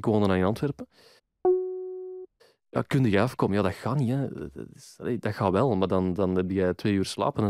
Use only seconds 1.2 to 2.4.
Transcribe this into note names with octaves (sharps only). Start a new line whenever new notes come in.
F#4